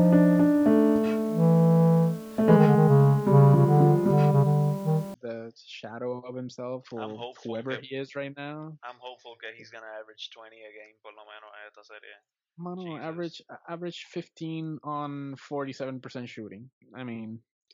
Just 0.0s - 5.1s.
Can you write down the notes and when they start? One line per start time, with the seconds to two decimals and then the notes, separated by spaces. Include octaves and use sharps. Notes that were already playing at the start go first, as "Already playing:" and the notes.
Already playing: F3 D4 D#4
0.12 D4
0.39 D4
0.66 A3
1.31 E3
2.38 A3
2.48 E3 G#3
2.58 D#3
2.67 D3
2.76 D#3
2.88 C#3
3.26 C#3 G3
3.53 C#3 F3
3.67 D3
3.80 F3
4.05 D3 G3
4.33 C#3
4.44 D3
4.85 D#3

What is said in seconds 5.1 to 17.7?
the shadow of himself or whoever que- he is right now. I'm hopeful that he's gonna average 20 a game por lo menos en esta serie. Mano, Jesus. average average 15 on 47% shooting. I mean,